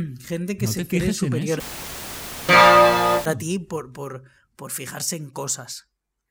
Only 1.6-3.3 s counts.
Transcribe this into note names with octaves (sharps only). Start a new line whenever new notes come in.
A#2 F3